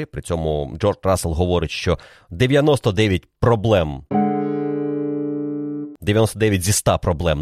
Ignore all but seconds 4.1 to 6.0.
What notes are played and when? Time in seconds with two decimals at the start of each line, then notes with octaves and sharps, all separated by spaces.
4.11 D3 G#3 F#5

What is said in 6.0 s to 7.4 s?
99 зі 100 проблем